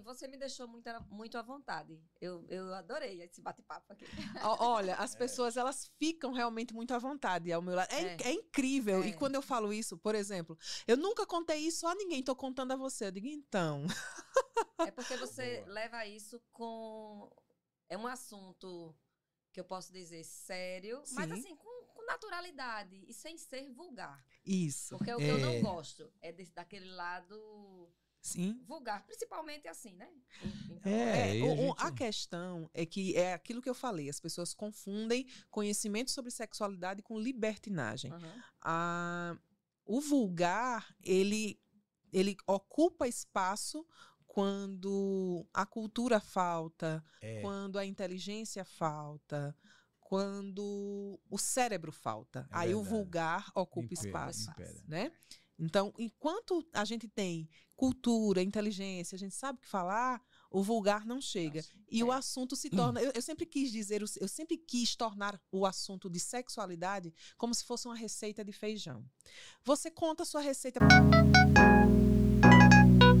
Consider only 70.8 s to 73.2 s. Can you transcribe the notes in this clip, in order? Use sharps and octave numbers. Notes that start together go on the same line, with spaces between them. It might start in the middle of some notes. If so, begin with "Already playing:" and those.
Already playing: E2 C#3 G#3
F#5
E5
F#5
B1 B2 G#3 G#5
B1 B2 F#3 G#5
B5
G#5
G#5
B4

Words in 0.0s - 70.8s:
você me deixou muito, muito à vontade. Eu, eu adorei esse bate-papo aqui. Olha, as pessoas elas ficam realmente muito à vontade ao meu lado. É, É. é incrível. É. E quando eu falo isso, por exemplo, eu nunca contei isso a ninguém, tô contando a você. Eu digo, então. É porque você Boa. leva isso com. É um assunto que eu posso dizer sério, mas Sim. assim, com, com naturalidade e sem ser vulgar. Isso. Porque o que eu É. não gosto é desse, daquele lado Sim. vulgar, principalmente assim, né? Em- É, É, o- gente- a questão é que é aquilo que eu falei, as pessoas confundem conhecimento sobre sexualidade com libertinagem. Aham. a- o vulgar, ele, ele ocupa espaço quando a cultura falta, É. quando a inteligência falta, quando o cérebro falta. É Aí o verdade. vulgar ocupa Impera, espaço, impera. né? Então, enquanto a gente tem cultura, inteligência, a gente sabe o que falar, o vulgar não chega. E É. o assunto se torna. Eu, eu sempre quis dizer, o- eu sempre quis tornar o assunto de sexualidade como se fosse uma receita de feijão. Você conta a sua receita